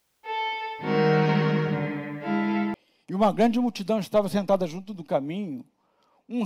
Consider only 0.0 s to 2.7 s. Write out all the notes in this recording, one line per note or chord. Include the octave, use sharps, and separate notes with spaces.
A4
D#3 G3 G#3 C4 F#4 A#4
D3
G#3 E4 A4 F5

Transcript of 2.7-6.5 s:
e uma grande multidão estava sentada junto do caminho, um